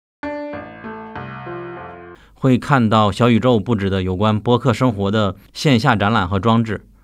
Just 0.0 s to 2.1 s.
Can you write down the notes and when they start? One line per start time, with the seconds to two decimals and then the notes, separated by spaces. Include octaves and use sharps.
0.23 D4
0.53 A1
0.84 A3
1.16 C2
1.46 F3
1.77 F2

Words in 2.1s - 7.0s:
会看到小宇宙布置的有关播客生活的线下展览和装置。